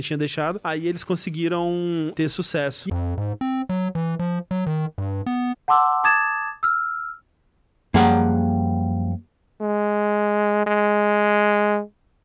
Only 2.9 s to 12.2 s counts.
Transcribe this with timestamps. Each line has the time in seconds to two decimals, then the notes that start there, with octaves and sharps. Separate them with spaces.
2.91 F2
3.18 G#2
3.41 C4
3.69 F#3
3.95 E3
4.19 F3
4.51 F#3
4.66 D#3
4.98 G2
5.26 B3
5.68 F#5 A5 C6 D6 E6
6.04 A5 D6 D#6 G#6 A6 E7
6.63 E6 F6
7.94 F#2 F3 G3 A#3 G#4 F#5
9.61 G#3
10.67 G#3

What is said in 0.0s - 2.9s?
tinha deixado, aí eles conseguiram ter sucesso.